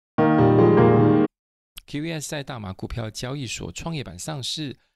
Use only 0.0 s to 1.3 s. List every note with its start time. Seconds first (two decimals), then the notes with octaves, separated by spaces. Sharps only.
0.18 D#3 A#3
0.38 A#2 G3
0.58 F3 G#3
0.77 A#2 A#3
0.98 D#3